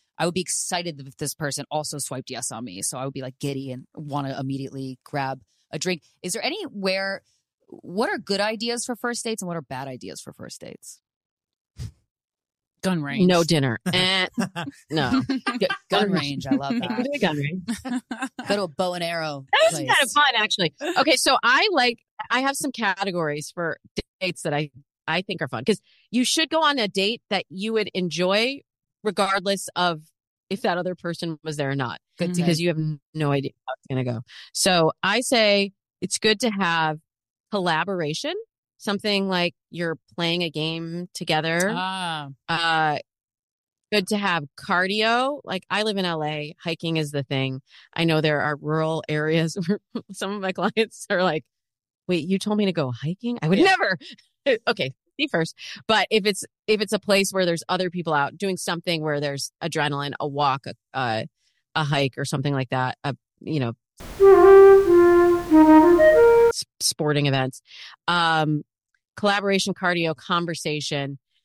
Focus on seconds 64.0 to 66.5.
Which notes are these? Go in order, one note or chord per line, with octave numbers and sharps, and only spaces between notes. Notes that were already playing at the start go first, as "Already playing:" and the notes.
G4
F4
G4
F4
D#4
D#4
F4
D#5
A#4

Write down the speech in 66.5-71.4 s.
sporting events um collaboration cardio conversation